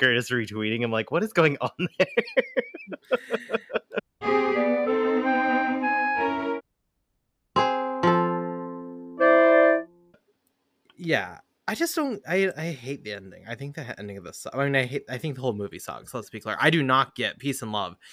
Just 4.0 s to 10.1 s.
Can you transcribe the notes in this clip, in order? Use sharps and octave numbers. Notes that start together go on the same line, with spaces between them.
C4 G4 G#4
B3 D5
C4 D#4 A4
G5
G#5
C#4 E4 A#4
C4 G#4 C5
F3 A4
E4 C5 D5